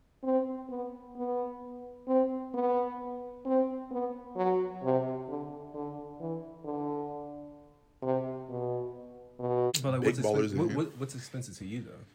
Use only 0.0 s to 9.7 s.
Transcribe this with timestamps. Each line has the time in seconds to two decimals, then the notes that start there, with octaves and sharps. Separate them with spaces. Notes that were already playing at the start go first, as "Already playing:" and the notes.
0.24 C4
0.70 B3
1.16 B3
2.08 C4
2.54 B3
3.45 C4
3.91 B3
4.36 F#3
4.83 C3
5.28 D3
5.74 D3
6.20 E3
6.65 D3
8.02 C3
8.49 B2
9.40 B2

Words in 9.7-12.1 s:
But like, Big what's ballers expensive, what, what, what's expensive to you though?